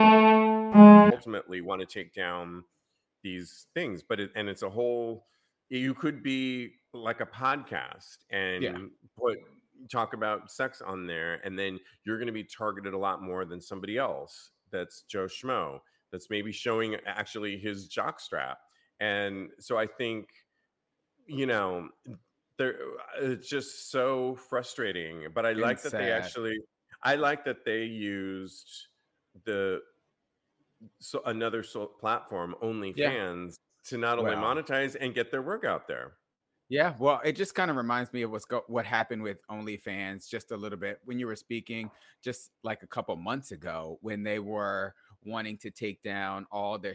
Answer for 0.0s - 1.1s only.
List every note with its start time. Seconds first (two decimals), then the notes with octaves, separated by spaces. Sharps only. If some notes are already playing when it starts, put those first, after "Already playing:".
Already playing: A3
0.74 G#3